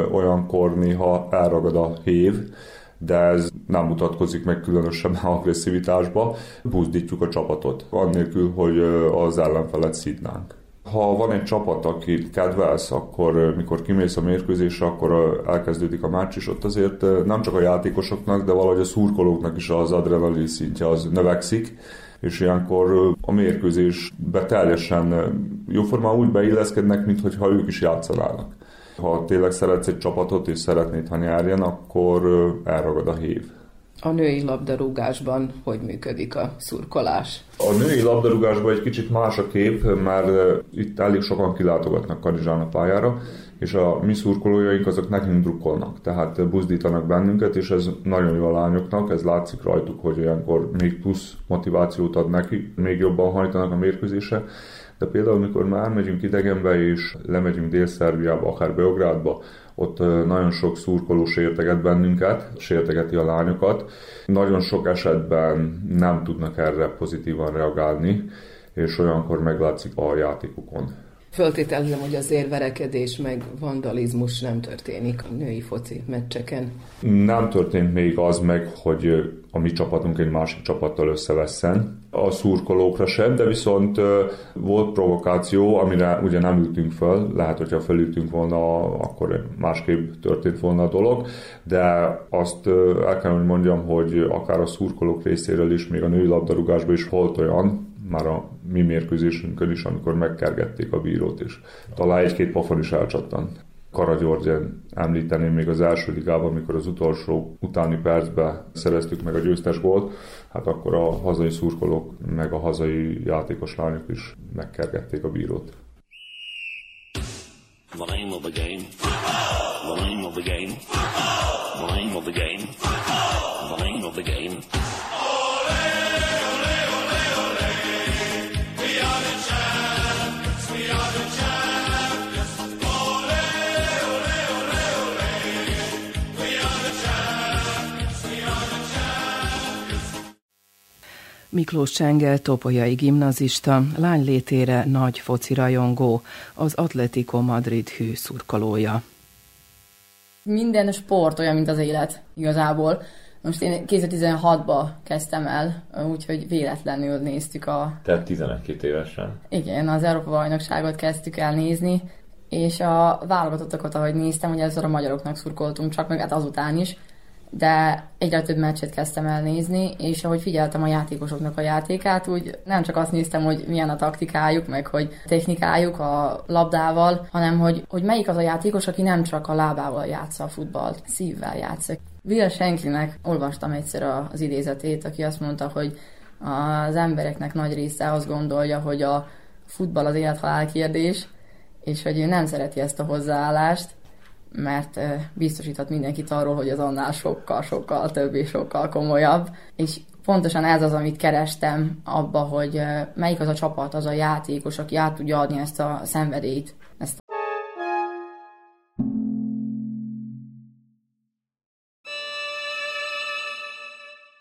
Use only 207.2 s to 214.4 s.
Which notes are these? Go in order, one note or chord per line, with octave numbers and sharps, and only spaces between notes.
G#4 A4 C#5 D#5 G#5 A5
F4 D#5 G#5
C3 A3 C4
D5 E6